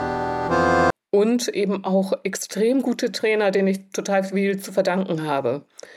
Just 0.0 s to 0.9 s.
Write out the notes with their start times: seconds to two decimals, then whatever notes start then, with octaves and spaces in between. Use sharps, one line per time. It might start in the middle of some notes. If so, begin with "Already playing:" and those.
Already playing: E2 B2 B3 D4 G4
0.47 F2 E3 B3 F4 C5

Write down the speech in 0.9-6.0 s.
und eben auch extrem gute Trainer, denen ich total viel zu verdanken habe.